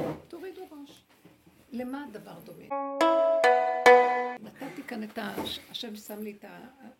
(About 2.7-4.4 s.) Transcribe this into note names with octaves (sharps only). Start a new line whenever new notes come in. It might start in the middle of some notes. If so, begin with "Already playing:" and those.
Already playing: C#4
E4
B3
B3